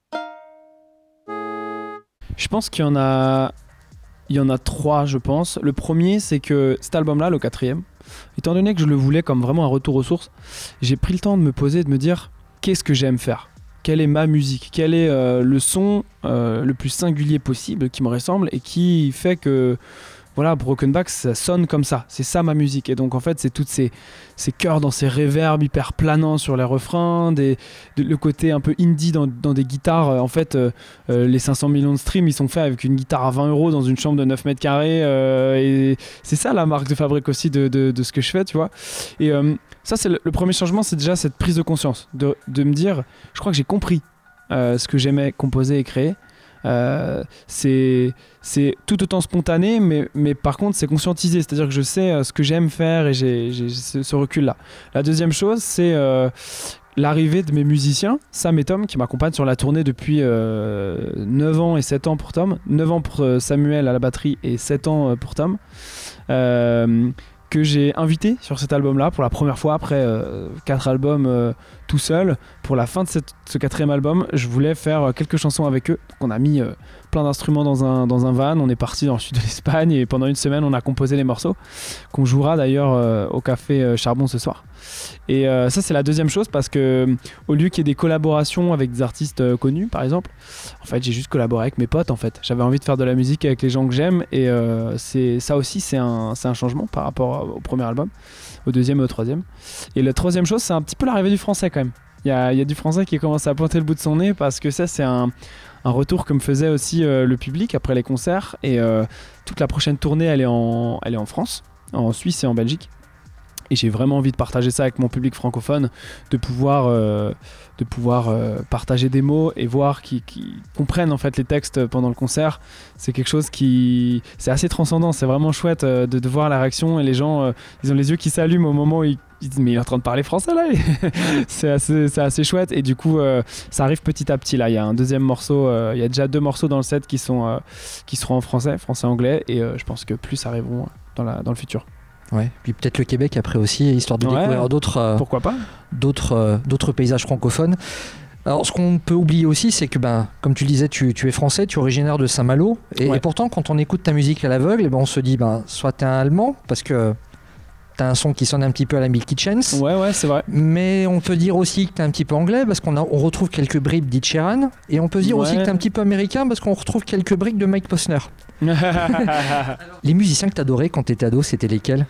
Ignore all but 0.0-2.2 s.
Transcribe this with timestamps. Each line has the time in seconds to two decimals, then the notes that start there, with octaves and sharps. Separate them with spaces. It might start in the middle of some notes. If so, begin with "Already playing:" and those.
0.13 D#4 F5
1.28 A2 G#4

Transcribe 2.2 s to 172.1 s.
je pense qu'il y en a, il y en a trois, je pense. Le premier, c'est que cet album-là, le quatrième, étant donné que je le voulais comme vraiment un retour aux sources, j'ai pris le temps de me poser et de me dire qu'est-ce que j'aime faire? Quelle est ma musique, quel est euh, le son euh, le plus singulier possible qui me ressemble et qui fait que voilà, Broken Back, ça sonne comme ça. C'est ça ma musique. Et donc, en fait, c'est toutes ces, ces chœurs dans ces réverbes hyper planants sur les refrains, de- le côté un peu indie dans, des guitares. Euh, En fait, euh, euh, les 500 millions de streams, ils sont faits avec une guitare à 20 euros dans une chambre de 9 mètres carrés. et c'est ça la marque de fabrique aussi de, de- ce que je fais, tu vois. Et ça, c'est le, le premier changement, c'est déjà cette prise de conscience. De, de me dire, je crois que j'ai compris ce que j'aimais composer et créer. Euh, c'est tout autant spontané, mais, par contre, c'est conscientisé. C'est-à-dire que je sais euh, ce que j'aime faire et j'ai ce, recul-là. La deuxième chose, c'est euh, l'arrivée de mes musiciens, Sam et Tom, qui m'accompagnent sur la tournée depuis euh, 9 ans et 7 ans pour Tom. 9 ans pour Samuel à la batterie et 7 ans pour Tom. Que j'ai invité sur cet album-là pour la première fois après euh, quatre albums tout seul. Pour la fin de ce quatrième album, je voulais faire euh, quelques chansons avec eux. On a mis euh, plein d'instruments dans un, van, on est parti dans le sud de l'Espagne et pendant une semaine on a composé les morceaux qu'on jouera d'ailleurs euh, au café Charbon ce soir. Et ça c'est la deuxième chose parce que au lieu qu'il y ait des collaborations avec des artistes connus par exemple, en fait j'ai juste collaboré avec mes potes en fait. J'avais envie de faire de la musique avec les gens que j'aime et ça aussi c'est un, un changement par rapport au premier album, au deuxième et au troisième. Et la troisième chose c'est un petit peu l'arrivée du français quand même. Il y a, du français qui commence à pointer le bout de son nez parce que ça c'est un, retour que me faisait aussi euh, le public après les concerts et euh, toute la prochaine tournée elle est en France, en Suisse et en Belgique. Et j'ai vraiment envie de partager ça avec mon public francophone, de pouvoir, euh, de pouvoir euh, partager des mots et voir qu'ils comprennent en fait les textes pendant le concert. C'est quelque chose qui, c'est assez transcendant. C'est vraiment chouette euh, de, voir la réaction et les gens, ils ont les yeux qui s'allument au moment où ils, ils disent mais il est en train de parler français là. c'est assez, assez chouette et du coup ça arrive petit à petit là. Il y a un deuxième morceau, il y a déjà deux morceaux dans le set qui sont, qui seront en français, français anglais et je pense que plus arriveront dans la, dans le futur. Ouais. Puis peut-être le Québec après aussi, histoire de Ouais. découvrir d'autres euh, Pourquoi pas d'autres euh, d'autres paysages francophones. Alors, ce qu'on peut oublier aussi, c'est que, ben, comme tu le disais, tu, tu es français, tu es originaire de Saint-Malo. Et, Ouais. et pourtant, quand on écoute ta musique à l'aveugle, eh ben, on se dit, ben, soit tu es un Allemand, parce que tu as un son qui sonne un petit peu à la Milky Chance. Ouais ouais c'est vrai. Mais on peut dire aussi que tu es un petit peu anglais, parce qu'on a- on retrouve quelques bribes d'Ed Sheeran. Et on peut dire aussi que tu es un petit peu américain, parce qu'on retrouve quelques briques de Mike Posner. Les musiciens que tu adorais quand tu étais ado, c'était lesquels?